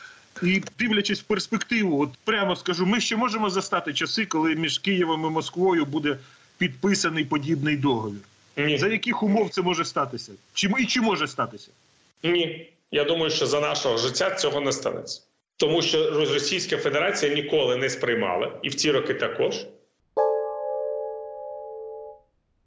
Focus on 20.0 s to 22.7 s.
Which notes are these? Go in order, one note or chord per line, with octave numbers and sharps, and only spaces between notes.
A4 C5 D5 G#5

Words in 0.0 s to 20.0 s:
І дивлячись в перспективу, от прямо скажу, ми ще можемо застати часи, коли між Києвом і Москвою буде підписаний подібний договір. Ні. За яких умов це може статися? Чи і чи може статися? Ні. Я думаю, що за нашого життя цього не станеться. Тому що Російська Федерація ніколи не сприймала, і в ці роки також,